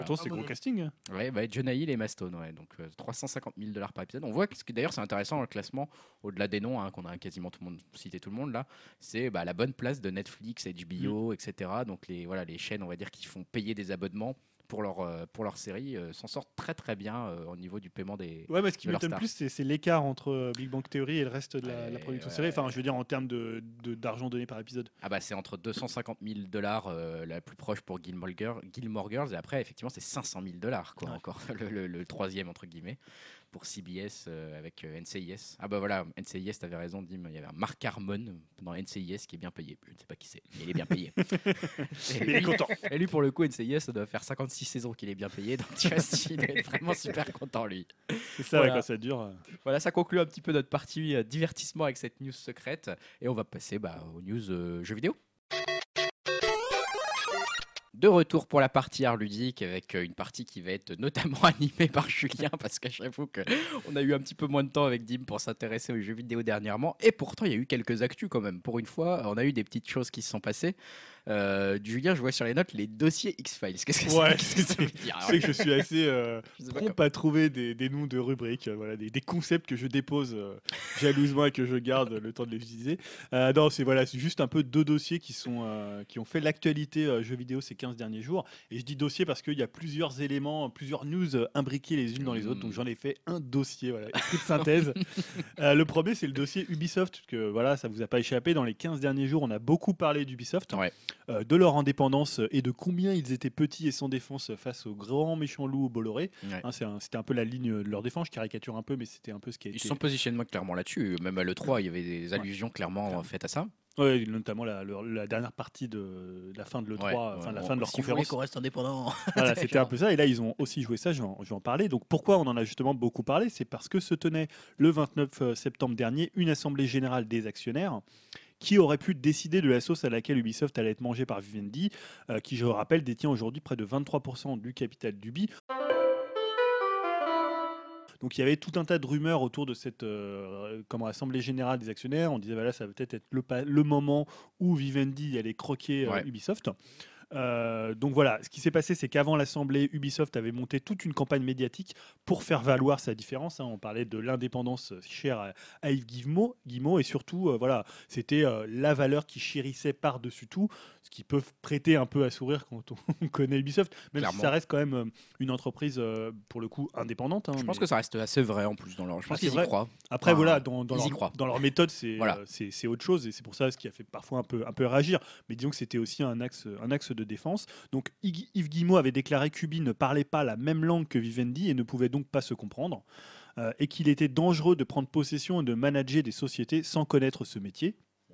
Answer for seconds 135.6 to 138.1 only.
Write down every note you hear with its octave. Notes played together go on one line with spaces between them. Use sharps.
C4
D4
E4 C5
A4
B4
G4
F4
D4
E4
D4
E4